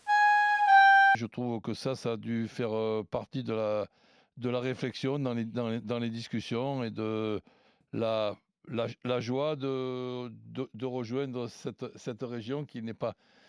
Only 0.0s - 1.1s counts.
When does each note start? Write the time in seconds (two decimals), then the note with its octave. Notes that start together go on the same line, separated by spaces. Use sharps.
0.08 G#5
0.67 G5